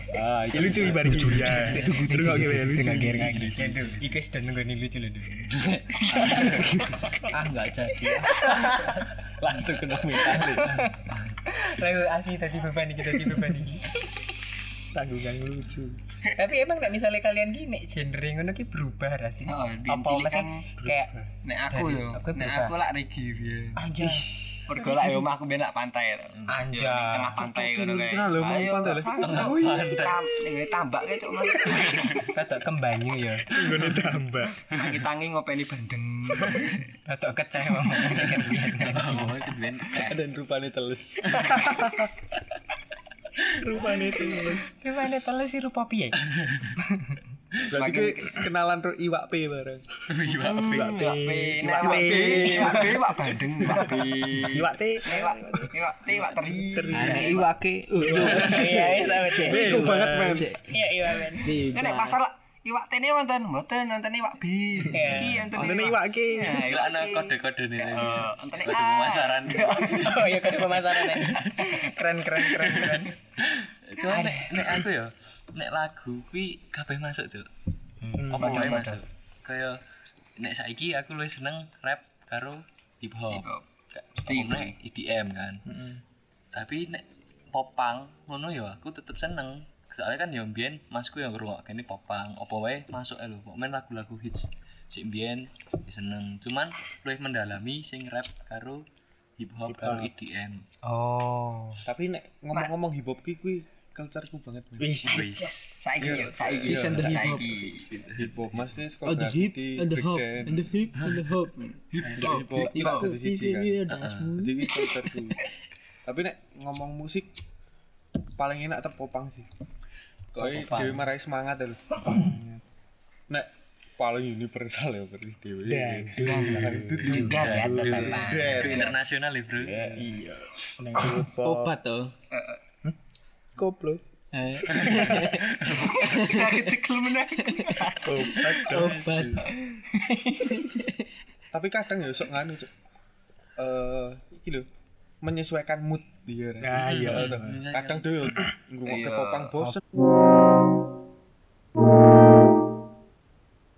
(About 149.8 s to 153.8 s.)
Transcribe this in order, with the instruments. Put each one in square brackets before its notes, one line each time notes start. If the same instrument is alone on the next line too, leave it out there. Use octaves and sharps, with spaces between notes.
[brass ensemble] C3 F#3 C4 D#4
A#2 A3 D#4 G4